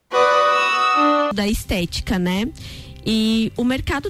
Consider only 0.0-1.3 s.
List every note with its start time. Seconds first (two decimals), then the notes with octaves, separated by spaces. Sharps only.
0.12 F#4 B4 D5 D#6
0.51 E6
0.96 D4